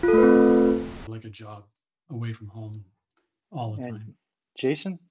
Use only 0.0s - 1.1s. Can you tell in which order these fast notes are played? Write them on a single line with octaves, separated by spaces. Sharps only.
F4 A4 A3 B4 C4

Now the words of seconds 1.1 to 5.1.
like a job away from home all the and time. Jason,